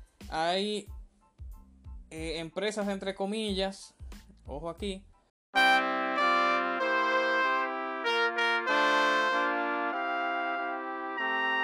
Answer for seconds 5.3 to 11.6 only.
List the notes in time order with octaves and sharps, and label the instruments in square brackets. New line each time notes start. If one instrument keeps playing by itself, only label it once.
[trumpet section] G3 C4 E4 G5
G3 C4 F4 D5
A#3 E4 G4 C5
C4 E4 G4
A#3 F4 A#4
A#4
A3 D4 F4 C5
A#3 D4 F4
C4 E4 G4 F5
C4 E4 G4
A3 C4 G4 A#5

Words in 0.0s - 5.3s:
hay eh, empresas entre comillas, ojo aquí,